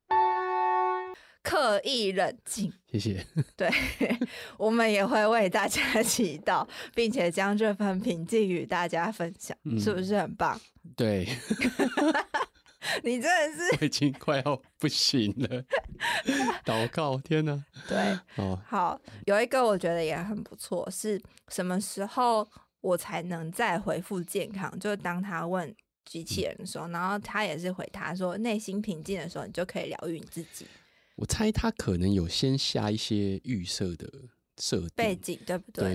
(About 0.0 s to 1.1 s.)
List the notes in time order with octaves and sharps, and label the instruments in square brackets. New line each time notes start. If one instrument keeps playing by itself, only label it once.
[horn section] F#4 [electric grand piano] A5